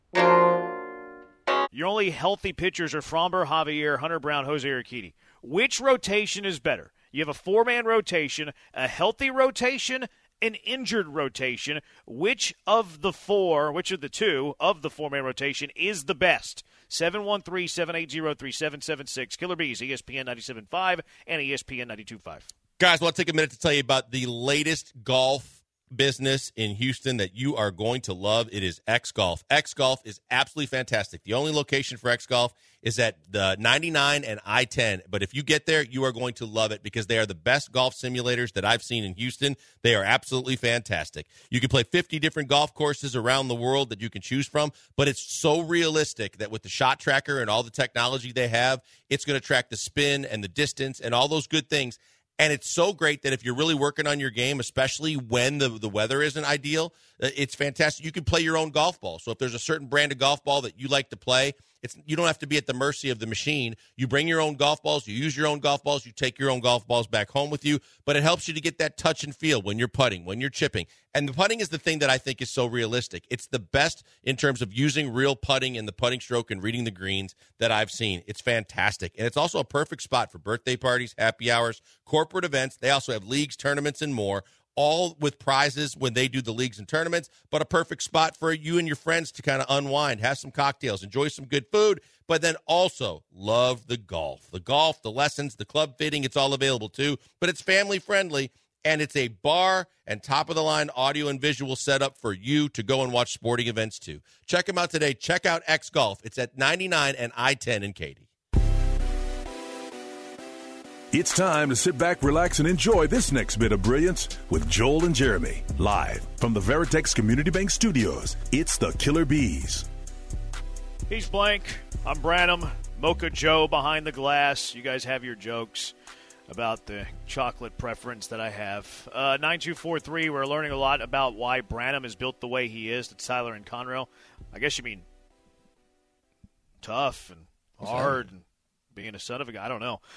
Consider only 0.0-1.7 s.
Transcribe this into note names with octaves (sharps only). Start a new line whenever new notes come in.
F3 F#3 A#3 D4 F4
B2 G#3 C#4